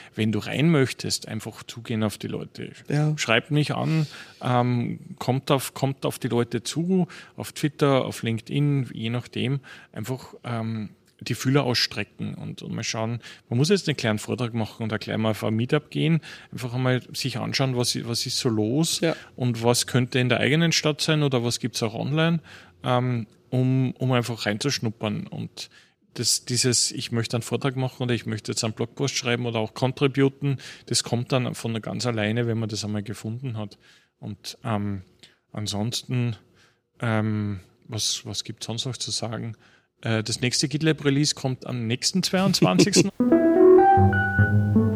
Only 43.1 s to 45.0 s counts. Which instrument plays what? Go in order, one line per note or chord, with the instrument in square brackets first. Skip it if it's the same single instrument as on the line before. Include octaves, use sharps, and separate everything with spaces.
[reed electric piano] B3
E4
F#4
G5
G2
F#6
G#2
A3